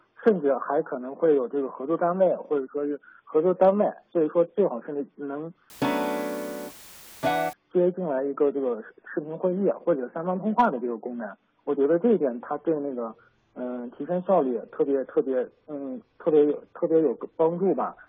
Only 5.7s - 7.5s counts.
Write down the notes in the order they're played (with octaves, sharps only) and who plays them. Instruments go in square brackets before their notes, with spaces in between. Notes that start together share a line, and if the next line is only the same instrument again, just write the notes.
[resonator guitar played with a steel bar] F#3 A3 B3 C#4 D4
E3 D4 B4 E5 F#5